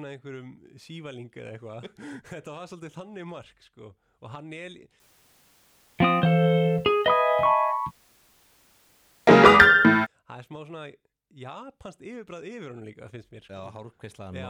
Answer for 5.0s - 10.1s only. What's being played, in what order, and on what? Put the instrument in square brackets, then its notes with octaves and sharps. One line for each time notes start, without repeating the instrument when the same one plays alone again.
[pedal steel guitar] F3 C4 D#6
[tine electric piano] E3 F5 [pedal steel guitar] A4 C5
[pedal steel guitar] G#4
[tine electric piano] B4 B5 D#6 [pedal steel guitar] D#5 E5 G#5
[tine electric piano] A5 B5 C#6
[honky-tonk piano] C#3 F#3 G#3 A#3
E2 G#3 B4 D6 D#6 F7
F6 G6 A6
A2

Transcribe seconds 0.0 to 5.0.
svona einhverjum sívaling eða eitthvað þetta var svolítið þannig mark sko. og hann er,